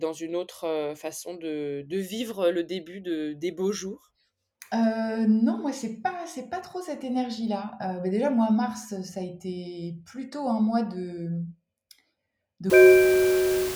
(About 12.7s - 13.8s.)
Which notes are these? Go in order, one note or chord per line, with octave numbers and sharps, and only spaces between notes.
F#4 C5 D#5 G6 D7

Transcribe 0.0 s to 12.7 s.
dans une autre façon de, de, vivre le début de, des beaux jours. Euh, non, moi c'est pas c'est pas trop cette énergie-là. Euh, déjà moi mars ça a été plutôt un mois de de